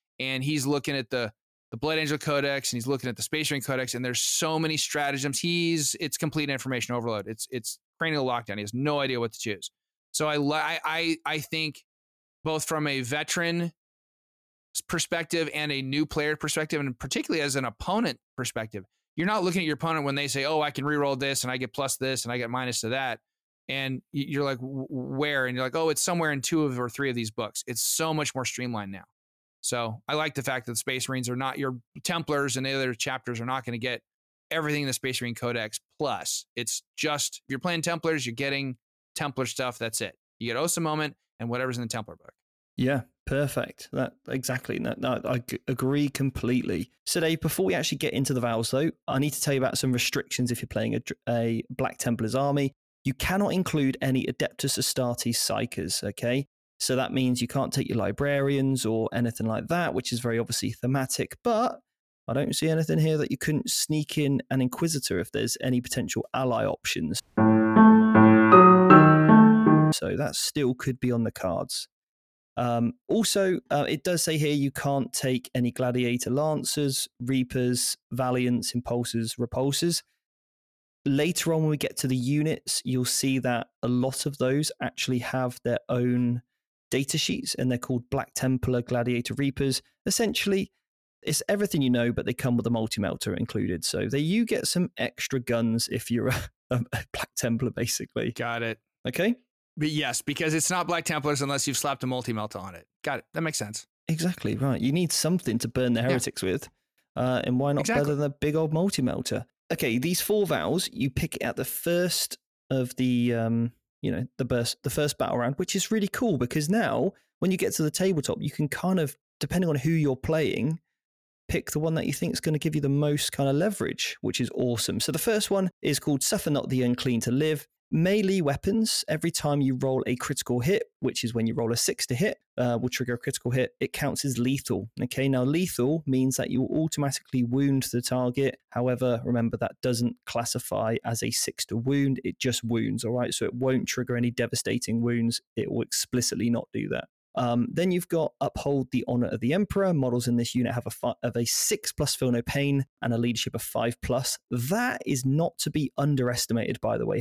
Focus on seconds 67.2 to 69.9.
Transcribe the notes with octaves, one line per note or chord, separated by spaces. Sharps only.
A2
A3
A2
F#3 D#6
D#3 E6
A3
D#3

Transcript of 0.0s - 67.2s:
and he's looking at the the Blood Angel Codex, and he's looking at the Space Marine Codex, and there's so many stratagems. He's it's complete information overload. It's it's cranial lockdown. He has no idea what to choose. So I I I think both from a veteran perspective and a new player perspective, and particularly as an opponent perspective, you're not looking at your opponent when they say, "Oh, I can reroll this and I get plus this and I get minus to that," and you're like, "Where?" And you're like, "Oh, it's somewhere in two of or three of these books." It's so much more streamlined now. So I like the fact that the Space Marines are not your Templars and the other chapters are not going to get everything in the Space Marine Codex plus. It's just if you're playing Templars, you're getting Templar stuff. That's it. You get Osa Moment and whatever's in the Templar book. Yeah, perfect. That exactly. That, that I agree completely. So, Dave, before we actually get into the vows, though, I need to tell you about some restrictions if you're playing a, a Black Templars army. You cannot include any Adeptus Astartes psykers. okay? So that means you can't take your librarians or anything like that, which is very obviously thematic. But I don't see anything here that you couldn't sneak in an Inquisitor if there's any potential ally options.